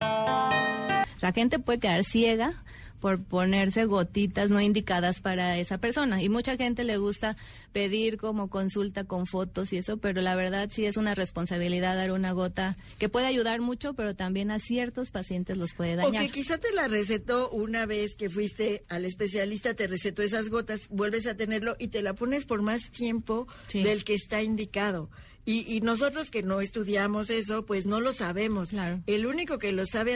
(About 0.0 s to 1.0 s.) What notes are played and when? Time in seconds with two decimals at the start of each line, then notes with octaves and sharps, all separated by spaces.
0.01 A3
0.27 C4
0.51 D#5
0.89 G4